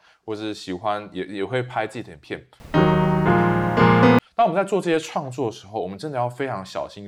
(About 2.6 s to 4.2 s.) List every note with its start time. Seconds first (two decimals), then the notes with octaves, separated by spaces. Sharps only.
2.74 D#2 D#3 F#3 D#4
3.26 A#2 F3 G#3
3.77 A#2 F3 G#3 A#3
4.03 B3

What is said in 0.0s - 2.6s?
或者是喜欢也也会拍自己的影片。